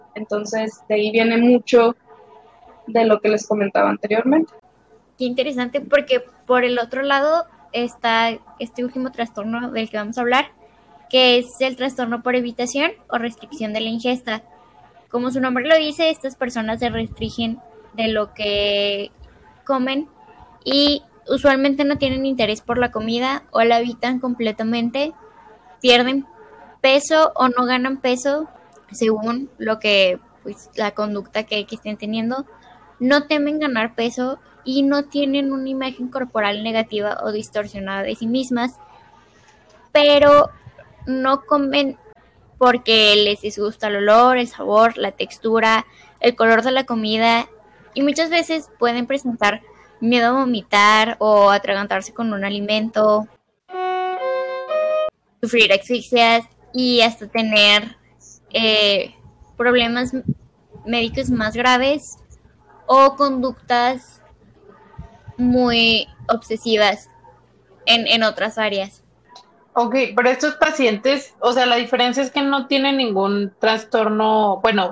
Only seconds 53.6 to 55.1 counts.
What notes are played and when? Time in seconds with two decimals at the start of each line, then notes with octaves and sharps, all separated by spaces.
53.71 F#4
54.20 C5
54.69 D#5